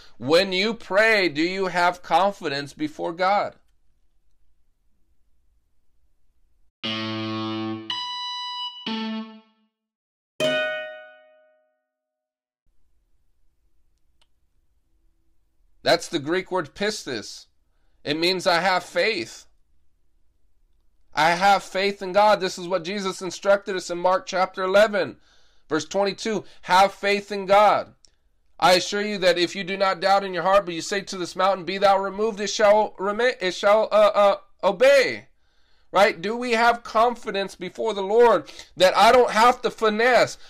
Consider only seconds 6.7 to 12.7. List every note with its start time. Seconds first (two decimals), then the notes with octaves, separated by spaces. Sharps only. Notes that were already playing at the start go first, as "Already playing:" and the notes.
6.85 A2
7.91 B5
8.87 A3
10.40 D#5 F#5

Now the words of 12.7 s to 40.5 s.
That's the Greek word pistis. It means I have faith. I have faith in God. This is what Jesus instructed us in Mark chapter 11, verse 22. Have faith in God. I assure you that if you do not doubt in your heart, but you say to this mountain, "Be thou removed," it shall remain. It shall uh, uh, obey. Right? Do we have confidence before the Lord that I don't have to finesse?